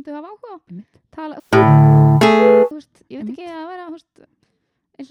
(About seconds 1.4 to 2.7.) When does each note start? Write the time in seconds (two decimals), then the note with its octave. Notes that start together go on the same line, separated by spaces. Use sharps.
1.53 A2 G4
1.65 D3
2.21 A3 G#4
2.39 B4